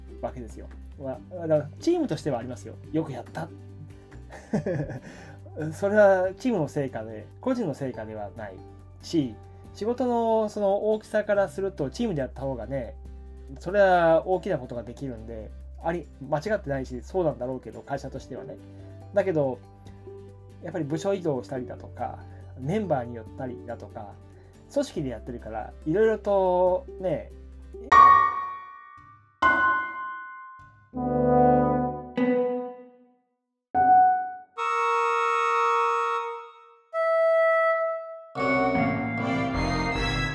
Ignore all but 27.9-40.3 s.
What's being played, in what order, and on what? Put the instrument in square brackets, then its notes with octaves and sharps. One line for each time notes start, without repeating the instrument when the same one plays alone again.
[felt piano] C#6 D6 A#6
C6 F#6
[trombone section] D2 B3
[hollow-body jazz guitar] B3
[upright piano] F#5
[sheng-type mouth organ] A#4 C#6 D#6 E6
E5
[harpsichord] C2 F#2 F#3 [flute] F#5
[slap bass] A2 E3 A#3 [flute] F5
[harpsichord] C2 [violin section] E4 D5 G5
[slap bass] F1 F2 [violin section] A#3 D#4 C7
[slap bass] G1 A#2 [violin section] E6 G#6 B6